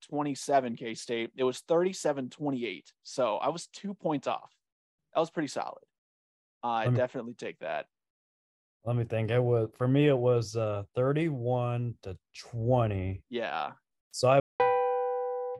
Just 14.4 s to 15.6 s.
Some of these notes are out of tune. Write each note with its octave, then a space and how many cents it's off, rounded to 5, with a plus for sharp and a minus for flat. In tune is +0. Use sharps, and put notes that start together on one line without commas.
B4 +0 G5 +0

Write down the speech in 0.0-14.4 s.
27 K State. It was 37 28. So I was two points off. That was pretty solid. I me- definitely take that. Let me think. It was for me. It was uh, thirty-one to twenty. Yeah. So I